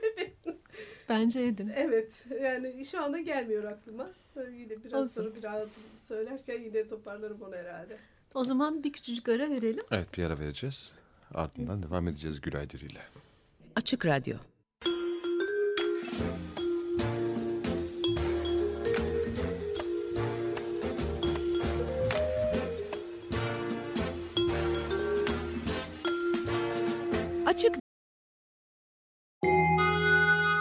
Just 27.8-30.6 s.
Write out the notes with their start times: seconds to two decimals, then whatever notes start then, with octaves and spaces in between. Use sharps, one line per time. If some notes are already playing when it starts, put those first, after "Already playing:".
29.43 E2 E3 F#4 G#5 C7
29.78 G#4 F#6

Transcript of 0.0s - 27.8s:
evet. Bence edin. Evet yani şu anda gelmiyor aklıma. Yine biraz Olsun. sonra bir ağıtım söylerken yine toparlarım onu herhalde. O zaman bir küçücük ara verelim. Evet bir ara vereceğiz. Ardından devam edeceğiz Gülay Diri ile. Açık Radyo Açık